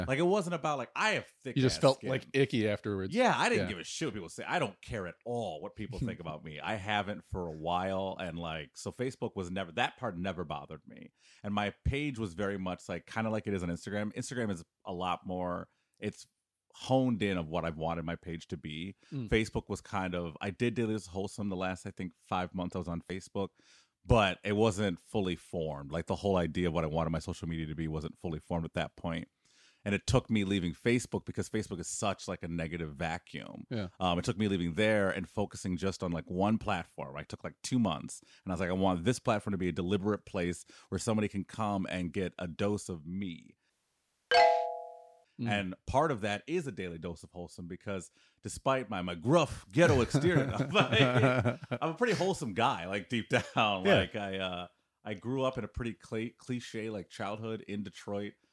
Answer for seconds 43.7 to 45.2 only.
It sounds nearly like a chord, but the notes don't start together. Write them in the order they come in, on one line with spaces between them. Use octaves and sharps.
B4 F5 G#5 E5